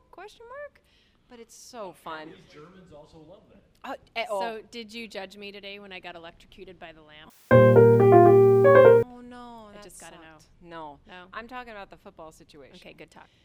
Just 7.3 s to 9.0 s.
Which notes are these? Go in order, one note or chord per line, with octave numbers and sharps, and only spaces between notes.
A#2 G3 C5
A#4
G4
F4
G4
C#5
C5
A#4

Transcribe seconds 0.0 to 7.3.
Question mark. But it's so fun. Germans also love that. Uh, eh, oh. So, did you judge me today when I got electrocuted by the lamp?